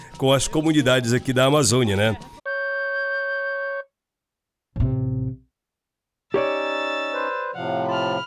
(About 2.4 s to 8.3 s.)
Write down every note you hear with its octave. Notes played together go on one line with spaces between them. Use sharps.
C#5 G6
A1 C3
C#4 D#4 G4 C#5 D5 E6 A6
B4 C5
A2 C3 F3 F5 F#5
F4 A5 B5 F6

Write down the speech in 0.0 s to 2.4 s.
com as comunidades aqui da Amazônia, né?